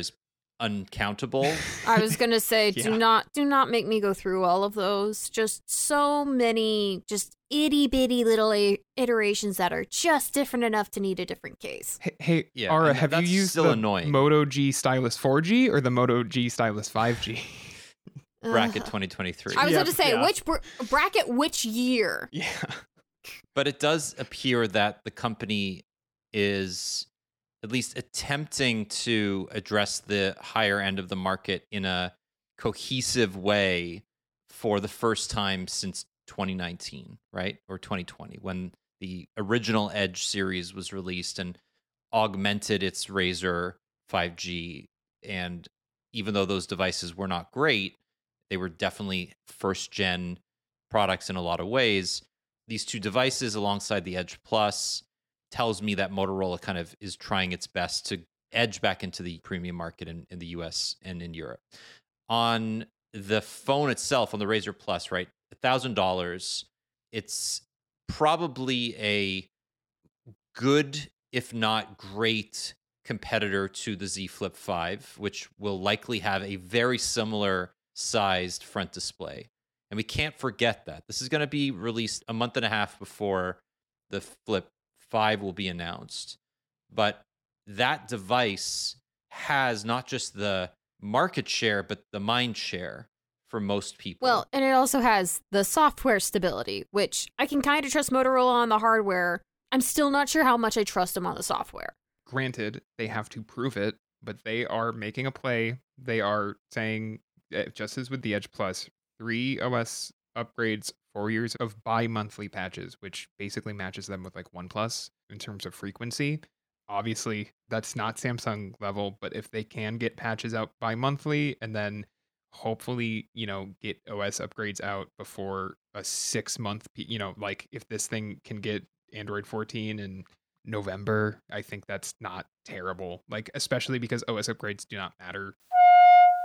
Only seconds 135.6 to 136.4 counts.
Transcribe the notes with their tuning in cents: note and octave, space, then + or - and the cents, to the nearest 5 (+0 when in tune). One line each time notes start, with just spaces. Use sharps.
F5 +40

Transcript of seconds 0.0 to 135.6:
is uncountable. I was gonna say, Yeah. do not do not make me go through all of those. Just so many, just itty bitty little a- iterations that are just different enough to need a different case. Hey, hey Yeah, Ara, have you used still the annoying. Moto G Stylus 4G or the Moto G Stylus 5G? Bracket 2023. I was Yeah, going to say yeah. which br- bracket, which year? yeah. But it does appear that the company is at least attempting to address the higher end of the market in a cohesive way for the first time since 2019, right? Or 2020, when the original Edge series was released and augmented its Razr 5G. And even though those devices were not great, they were definitely first gen products in a lot of ways these two devices alongside the Edge Plus tells me that Motorola kind of is trying its best to edge back into the premium market in, in the US and in Europe. On the phone itself, on the Razr Plus, right, $1,000, it's probably a good, if not great, competitor to the Z Flip 5, which will likely have a very similar sized front display. And we can't forget that. This is going to be released a month and a half before the Flip 5 will be announced. But that device has not just the market share, but the mind share for most people. Well, and it also has the software stability, which I can kind of trust Motorola on the hardware. I'm still not sure how much I trust them on the software. Granted, they have to prove it, but they are making a play. They are saying, eh, just as with the Edge Plus, three OS upgrades four years of bi-monthly patches, which basically matches them with like OnePlus in terms of frequency. Obviously, that's not Samsung level, but if they can get patches out bi-monthly and then hopefully, you know, get OS upgrades out before a six month, you know, like if this thing can get Android 14 and November, I think that's not terrible. Like, especially because OS upgrades do not matter